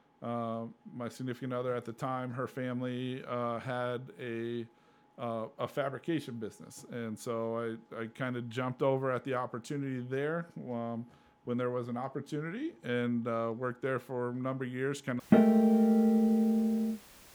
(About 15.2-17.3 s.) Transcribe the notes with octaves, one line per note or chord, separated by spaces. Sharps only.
G#3 A3 G4 A4 A#4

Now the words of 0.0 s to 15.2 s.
uh, my significant other at the time. Her family uh, had a uh, a fabrication business, and so I, I kind of jumped over at the opportunity there. Um, when there was an opportunity, and uh, worked there for a number of years, kind